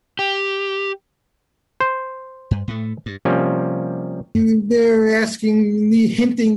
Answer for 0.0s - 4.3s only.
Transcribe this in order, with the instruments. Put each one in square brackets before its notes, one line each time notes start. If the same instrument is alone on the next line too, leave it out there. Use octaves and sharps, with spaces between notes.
[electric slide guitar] G4
[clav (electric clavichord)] C5
[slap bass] G2
A2 A3
G2
[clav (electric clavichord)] C3 F3 G3 A#3 C#4